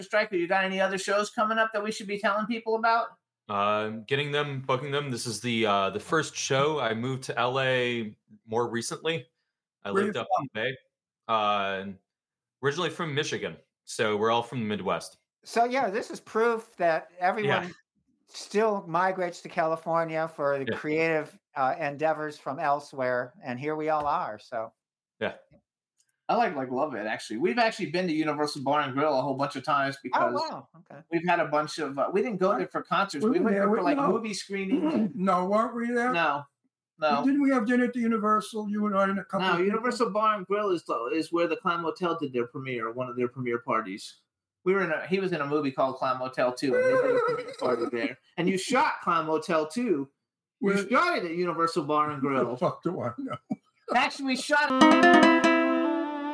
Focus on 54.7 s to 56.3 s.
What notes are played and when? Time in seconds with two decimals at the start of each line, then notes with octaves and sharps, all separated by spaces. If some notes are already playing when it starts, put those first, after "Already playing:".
Already playing: C4
54.81 D#4
54.91 E4
55.03 F4
55.13 D#4
55.23 E4
55.43 C4 E4
55.84 D4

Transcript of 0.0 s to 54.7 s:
Striker? You got any other shows coming up that we should be telling people about? Uh, getting them, booking them. This is the uh, the first show. I moved to LA more recently. I Where lived you up in the Bay. Uh, originally from Michigan, so we're all from the Midwest. so yeah, this is proof that everyone Yeah. still migrates to California for the Yeah. creative uh, endeavors from elsewhere, and here we all are. So Yeah. I like like love it actually. We've actually been to Universal Bar and Grill a whole bunch of times Oh because wow. Okay. we've had a bunch of. Uh, we didn't go there for concerts. We We, went there there for like no. movie screenings. No, weren't we there? no, no, Didn't we have dinner at the Universal? You and I and a couple. no. of people? Universal Bar and Grill is the, is where the Clam Motel did their premiere, one of their premiere parties. We were in a. He was in a movie called Clam Motel Two, and they did a premiere party there. And you shot Clam Motel Two. You Where- shot it at Universal Bar and Grill. fuck do I know? Actually, we shot